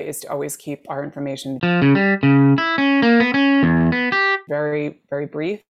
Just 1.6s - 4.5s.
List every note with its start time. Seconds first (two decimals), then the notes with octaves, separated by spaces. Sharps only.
1.63 F3
1.82 C#3
1.95 G3
2.23 C#3
2.58 E4
2.78 C#4
3.02 A#3
3.20 B3
3.34 C#4
3.63 E2
3.92 B3
4.12 G4